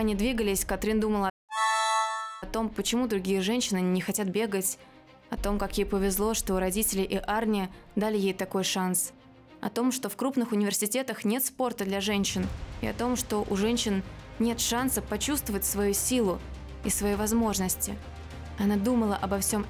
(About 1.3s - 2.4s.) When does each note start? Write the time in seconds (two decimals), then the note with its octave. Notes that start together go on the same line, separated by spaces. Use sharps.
1.51 A5
1.54 C#6
1.57 E5